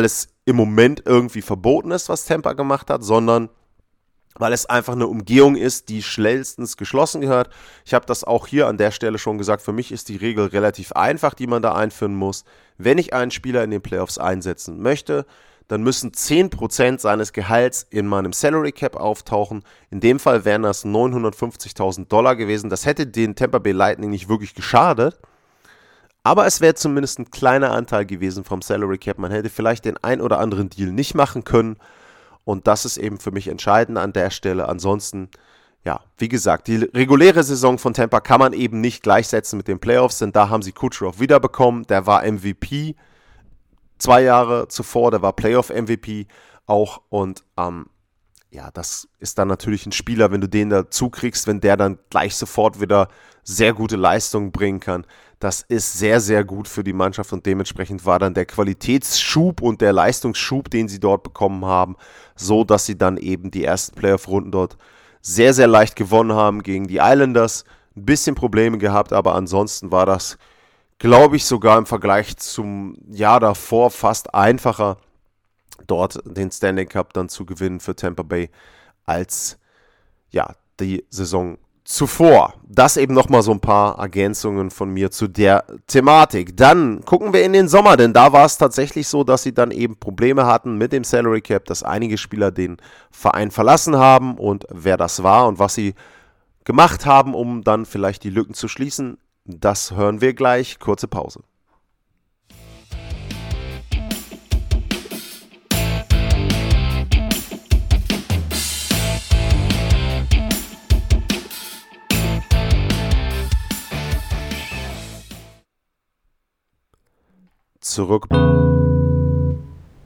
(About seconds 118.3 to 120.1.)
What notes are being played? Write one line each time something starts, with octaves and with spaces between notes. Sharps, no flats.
E2 C#3 B4